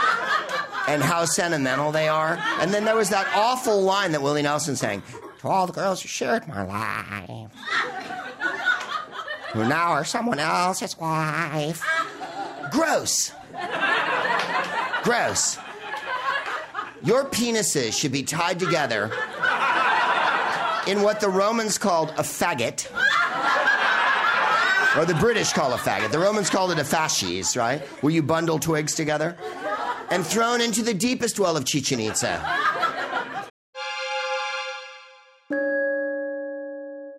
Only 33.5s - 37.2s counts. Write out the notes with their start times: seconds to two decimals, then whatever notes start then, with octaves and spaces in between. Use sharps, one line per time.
33.73 C5 G#5 D6 F6
35.50 D4 C#5 G#6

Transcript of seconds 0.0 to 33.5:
and how sentimental they are. And then there was that awful line that Willie Nelson sang To all the girls who shared my life, who now are someone else's wife. Gross. Gross. Your penises should be tied together in what the Romans called a faggot. Or the British call a faggot. The Romans called it a fasces, right? Where you bundle twigs together. And thrown into the deepest well of Chichen Itza.